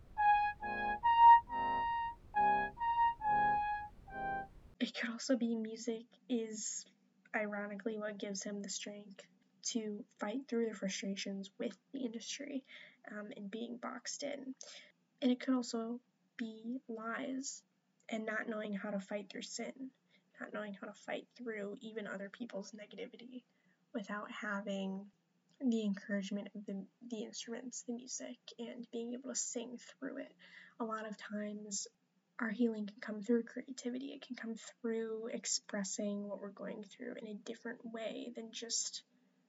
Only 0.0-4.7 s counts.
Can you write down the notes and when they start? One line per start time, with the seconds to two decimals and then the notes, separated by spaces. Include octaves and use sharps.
0.18 G#5
0.61 A#2 G#3 C4 G#5
1.04 A#5
1.48 A#2 G#3 C4 A#5
2.35 C3 G3 A#3 G#5
2.79 A#5
3.22 C3 E3 G#3 C4 G#5
4.09 C3 E3 G#3 G5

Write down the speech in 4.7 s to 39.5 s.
It could also be music is ironically what gives him the strength to fight through the frustrations with the industry um, and being boxed in. And it could also be lies and not knowing how to fight through sin, not knowing how to fight through even other people's negativity without having the encouragement of the, the instruments, the music, and being able to sing through it. A lot of times, our healing can come through creativity. It can come through expressing what we're going through in a different way than just